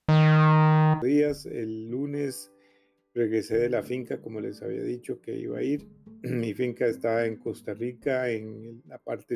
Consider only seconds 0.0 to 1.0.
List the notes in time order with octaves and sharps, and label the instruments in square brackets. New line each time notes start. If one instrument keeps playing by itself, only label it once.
[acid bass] D#3